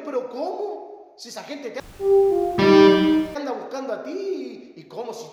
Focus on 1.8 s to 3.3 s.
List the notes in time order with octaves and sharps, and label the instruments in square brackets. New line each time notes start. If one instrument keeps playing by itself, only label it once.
[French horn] G4
F4
[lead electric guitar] G3 [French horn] D#4
[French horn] D#4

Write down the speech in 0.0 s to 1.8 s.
pero ¿cómo? Si esa gente te